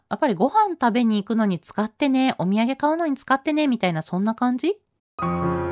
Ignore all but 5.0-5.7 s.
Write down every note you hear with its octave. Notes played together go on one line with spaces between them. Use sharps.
D#6
F2 C#6
C#3 F3